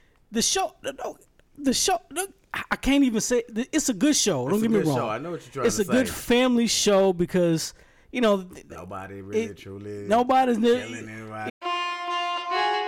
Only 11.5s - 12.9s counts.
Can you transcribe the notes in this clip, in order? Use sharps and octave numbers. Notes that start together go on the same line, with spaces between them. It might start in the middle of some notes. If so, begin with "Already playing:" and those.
F4
F4
F#4 G#4